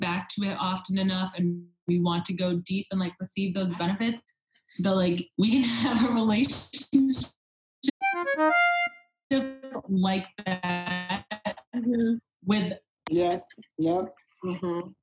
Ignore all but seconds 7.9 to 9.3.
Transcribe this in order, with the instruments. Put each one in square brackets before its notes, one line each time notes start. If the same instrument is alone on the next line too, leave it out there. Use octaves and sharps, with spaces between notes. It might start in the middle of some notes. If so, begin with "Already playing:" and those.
[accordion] G5
F4
C#5
D#4
F5